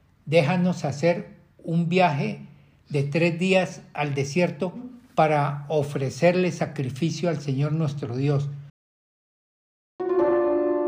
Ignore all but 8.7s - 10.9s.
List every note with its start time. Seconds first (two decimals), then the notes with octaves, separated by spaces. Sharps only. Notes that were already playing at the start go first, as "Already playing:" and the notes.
10.00 F#4
10.09 F4
10.19 D4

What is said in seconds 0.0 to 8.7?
Déjanos hacer un viaje de tres días al desierto para ofrecerle sacrificio al Señor nuestro Dios.